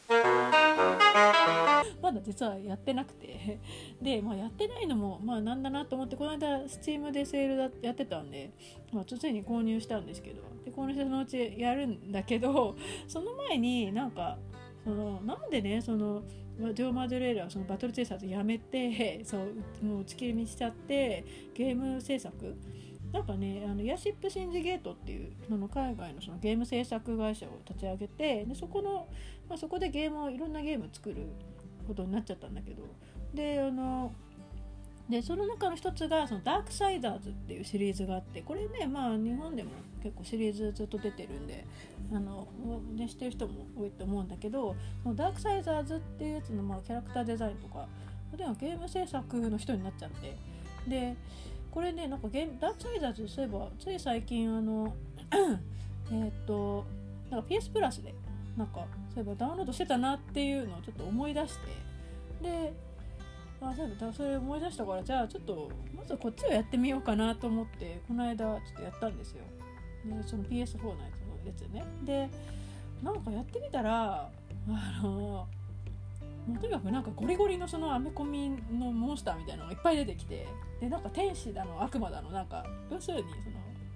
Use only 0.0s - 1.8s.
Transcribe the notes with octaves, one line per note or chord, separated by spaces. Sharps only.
A#3
B2
D#4
F#2
G#4
G#3
E4
E3
D4